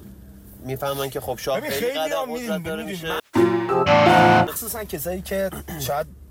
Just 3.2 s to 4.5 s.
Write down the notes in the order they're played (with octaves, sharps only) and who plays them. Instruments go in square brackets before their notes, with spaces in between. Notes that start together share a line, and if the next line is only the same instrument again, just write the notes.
[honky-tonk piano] A#2 F#3 [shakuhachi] F4
[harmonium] C3 F3 G4 [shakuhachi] G#4 [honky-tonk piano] E6
[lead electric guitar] E2 A2 [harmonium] D4 D5 [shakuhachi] F#5
[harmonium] F3 D#4 [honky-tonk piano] F4 [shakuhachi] F#5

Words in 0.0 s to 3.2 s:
می‌فهمن که خب شاه خیلی قدر داره میشه.